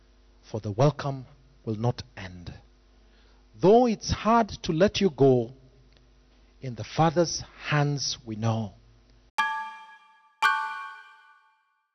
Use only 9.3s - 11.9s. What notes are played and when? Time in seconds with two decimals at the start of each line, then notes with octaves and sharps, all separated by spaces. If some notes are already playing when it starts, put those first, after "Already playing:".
9.38 A5 D6 G#6
10.42 A5 C#6 D6 F#6 G6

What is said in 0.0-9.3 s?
for the welcome will not end. Though it's hard to let you go, in the Father's hands, we know